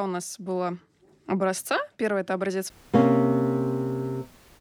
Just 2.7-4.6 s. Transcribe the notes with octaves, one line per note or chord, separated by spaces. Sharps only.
C3 A#3 C#4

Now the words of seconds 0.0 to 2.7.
у нас было образца Первый– это образец